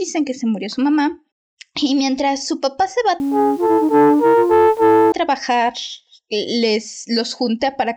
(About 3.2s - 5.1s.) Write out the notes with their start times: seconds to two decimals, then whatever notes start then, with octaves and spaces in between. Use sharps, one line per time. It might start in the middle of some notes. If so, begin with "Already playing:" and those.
Already playing: C#4
3.33 G#4
3.58 F4 A4
3.68 E4
3.80 D#4
3.91 D4 A4
4.21 E4 A#4
4.36 F4
4.50 A4
4.79 E4 A4